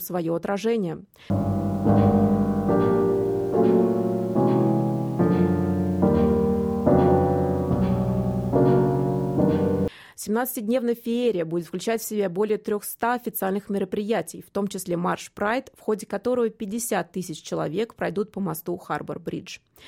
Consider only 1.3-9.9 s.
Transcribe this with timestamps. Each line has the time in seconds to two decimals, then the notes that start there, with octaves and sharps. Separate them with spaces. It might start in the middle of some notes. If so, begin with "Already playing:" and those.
Already playing: G#1 G2 E3 G#3 C#4
1.85 G#1 G2 D#3 G#3
2.68 A#2 F3 A#3 D4 G4
3.52 A#2 F#3 A3 C#4 F4
4.35 C3 E3 G#3 C#4 F#4
5.19 F#2 D3 F3
6.02 D#2 D#3 G3
6.86 F2 C#3 F#3 B3 D4
7.70 B1 B2 G3
8.53 C#3 F#3 A#3 D4
9.37 F#2 D#3 G3 B3 D4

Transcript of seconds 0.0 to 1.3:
свое отражение.